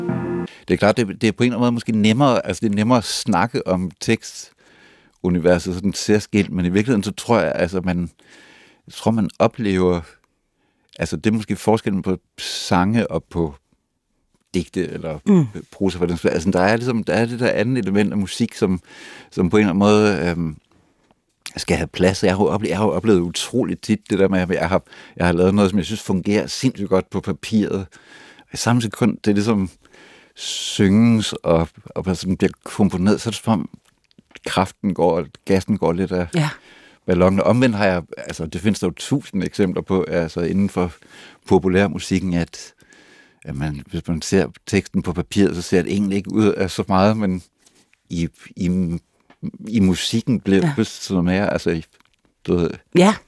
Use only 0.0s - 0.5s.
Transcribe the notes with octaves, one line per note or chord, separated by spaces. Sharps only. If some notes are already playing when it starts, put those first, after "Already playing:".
Already playing: F3 A#3
F2
F3